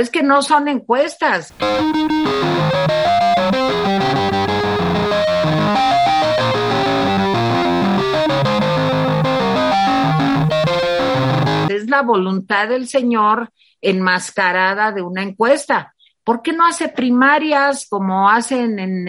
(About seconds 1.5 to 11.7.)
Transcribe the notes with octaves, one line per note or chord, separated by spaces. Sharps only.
D#4 C5
D#4
D#4
D#4
C4 G#4
D#3 F4
D#3 C5
D#3 C#5
F4 D#5
G2 F5
G3 F5
G3 C#5
C4 C5
F2 G#4
G3 G4
C#3 G4
G2 G4
G2 G4
G2 G#4
G2
F2
G#3
F2 D#5
F2
D#3
G#3
C#4 G5
C3 F5
D#4 G5
A#2 D#5
A#2 C5
A#2 G#4
C#4 G4
C#4
G2
G3
A#2 F4
C4
C4
G3
C#3 G4
D#4 D#5
C#3 C#5
G#3 C5
D#3 C5
C4
D#3
D#3
C4 C5
G3 A#4
C4 D#5
G3 G5
C#4
D#3
C#4
D#3
D#3 D#5
F4 C5
F4
C#4
C3
D#3
D#3 G#4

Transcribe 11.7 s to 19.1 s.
es la voluntad del señor enmascarada de una encuesta. ¿Por qué no hace primarias como hacen en